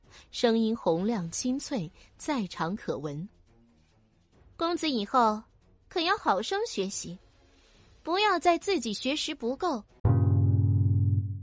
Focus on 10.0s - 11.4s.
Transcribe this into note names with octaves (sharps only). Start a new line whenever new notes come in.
G2 A#2 C#3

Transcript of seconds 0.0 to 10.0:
声音洪亮清脆，在场可闻。公子以后可要好生学习。不要在自己学识不够，